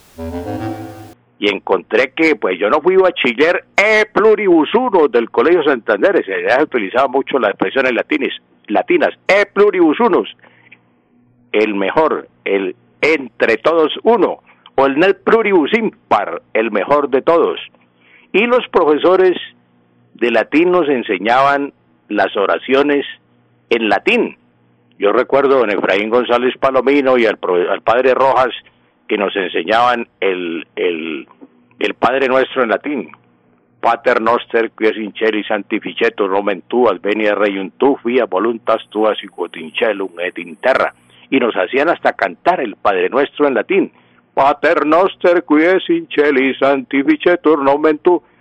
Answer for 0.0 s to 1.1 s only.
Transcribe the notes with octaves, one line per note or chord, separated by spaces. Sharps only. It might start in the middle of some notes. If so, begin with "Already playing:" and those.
E2
F2
G#2
A2